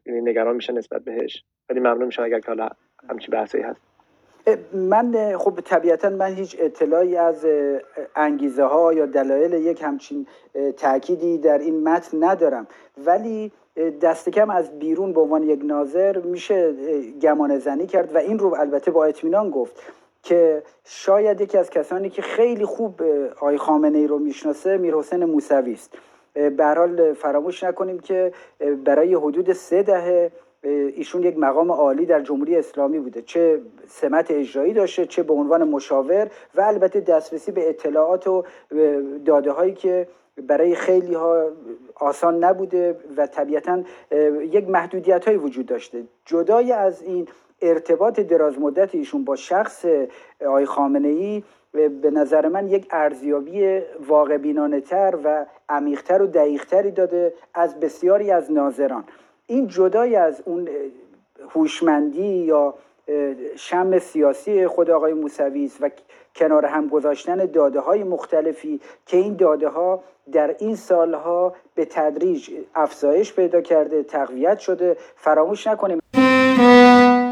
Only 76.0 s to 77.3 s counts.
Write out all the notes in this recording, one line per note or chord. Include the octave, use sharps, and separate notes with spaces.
C4
B3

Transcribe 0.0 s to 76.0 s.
نگران میشن نسبت بهش. خیلی ممنون میشم اگر که حالا همچین بحثی هست. من خب طبیعتا من هیچ اطلاعی از انگیزه ها یا دلایل یک همچین تأکیدی در این متن ندارم. ولی دست کم از بیرون به عنوان یک ناظر میشه گمان زنی کرد و این رو البته با اطمینان گفت که شاید یکی از کسانی که خیلی خوب آقای خامنه ای رو می‌شناسه میر حسین موسوی است. به فراموش نکنیم که برای حدود سه دهه ایشون یک مقام عالی در جمهوری اسلامی بوده. چه سمت اجرایی داشته چه به عنوان مشاور و البته دسترسی به اطلاعات و داده هایی که برای خیلی ها آسان نبوده و طبیعتا یک محدودیت هایی وجود داشته. جدای از این ارتباط دراز مدت ایشون با شخص آقای خامنه ای به نظر من یک ارزیابی واقع بینانه تر و عمیقتر و دقیقتری داده از بسیاری از ناظران. این جدای از اون هوشمندی یا شم سیاسی خود آقای موسوی و کنار هم گذاشتن داده های مختلفی که این داده ها در این سالها به تدریج افزایش پیدا کرده تقویت شده. فراموش نکنیم